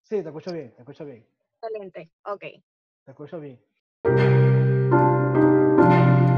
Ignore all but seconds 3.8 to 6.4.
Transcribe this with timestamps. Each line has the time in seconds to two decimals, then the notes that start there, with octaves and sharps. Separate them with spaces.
4.05 C3 G3 G4 A#4
4.91 D4 F4
5.35 D#4 G4
5.78 C3 F3 D4 F4